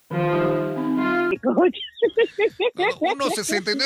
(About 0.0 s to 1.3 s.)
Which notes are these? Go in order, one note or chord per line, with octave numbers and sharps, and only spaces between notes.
D#3 F3
G3 D#4 G4
G3
C4 D#4
G3 F4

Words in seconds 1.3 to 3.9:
el coche. No, no, 1.69,